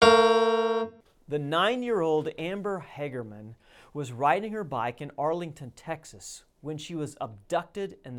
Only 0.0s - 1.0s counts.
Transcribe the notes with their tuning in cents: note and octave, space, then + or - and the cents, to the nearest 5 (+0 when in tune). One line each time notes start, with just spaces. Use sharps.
A3 +35 A#4 +0 F5 +0